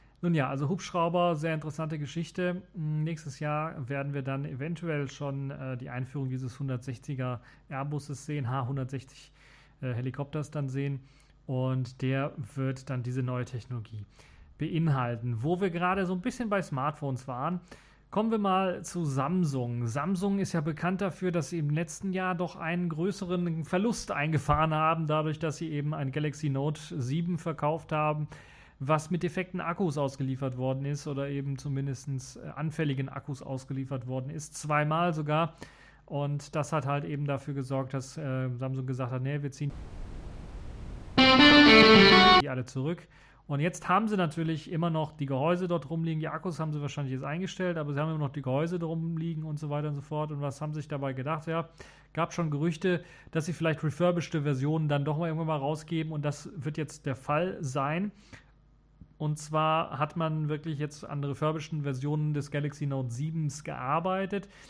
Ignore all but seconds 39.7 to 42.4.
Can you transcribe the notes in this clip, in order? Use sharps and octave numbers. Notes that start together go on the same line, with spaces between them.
C4
D4
D4
A3
A3
G3
F#4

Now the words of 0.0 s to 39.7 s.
Nun ja, also Hubschrauber, sehr interessante Geschichte. Hm, nächstes Jahr werden wir dann eventuell schon äh, die Einführung dieses 160er Airbuses sehen, H160 äh, Helikopters dann sehen. Und der wird dann diese neue Technologie beinhalten. Wo wir gerade so ein bisschen bei Smartphones waren, Kommen wir mal zu Samsung. Samsung ist ja bekannt dafür, dass sie im letzten Jahr doch einen größeren Verlust eingefahren haben, dadurch, dass sie eben ein Galaxy Note 7 verkauft haben, was mit defekten Akkus ausgeliefert worden ist oder eben zumindest äh, anfälligen Akkus ausgeliefert worden ist. Zweimal sogar. Und das hat halt eben dafür gesorgt, dass äh, Samsung gesagt hat, nee, wir ziehen